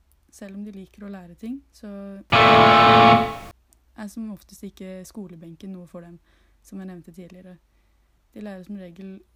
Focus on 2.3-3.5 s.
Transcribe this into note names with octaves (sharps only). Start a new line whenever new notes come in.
A#2 A3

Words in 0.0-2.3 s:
Selv om de liker å lære ting, så